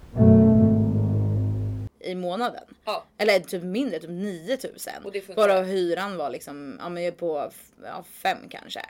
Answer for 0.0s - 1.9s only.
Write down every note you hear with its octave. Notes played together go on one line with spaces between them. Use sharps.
F#2 B2 A3
G#1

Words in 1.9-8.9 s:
i månaden. Ja. Eller typ mindre, typ 9 000. Och det funkar. Varav hyran var liksom ja, men jag är på ja, fem kanske.